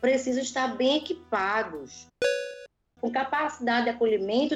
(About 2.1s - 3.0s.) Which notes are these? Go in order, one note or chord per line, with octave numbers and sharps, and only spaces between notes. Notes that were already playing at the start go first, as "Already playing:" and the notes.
B4 C#5